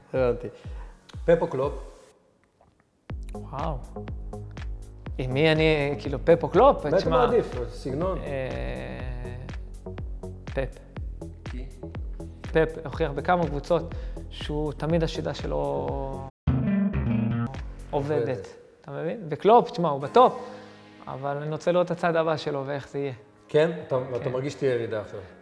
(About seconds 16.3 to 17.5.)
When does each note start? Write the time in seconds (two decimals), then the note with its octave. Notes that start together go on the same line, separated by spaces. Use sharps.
16.47 D#2 C3
16.63 G3 A3
16.93 C#2 C3
17.06 A#2 G#3
17.30 A#2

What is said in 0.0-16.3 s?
הבנתי. פפ או קלופ, וואו. עם מי אני, כאילו, פפ או קלופ? מה אתה מעדיף? סגנון? אה, פפ. פפ הוכיח בכמה קבוצות שהוא תמיד השיטה שלו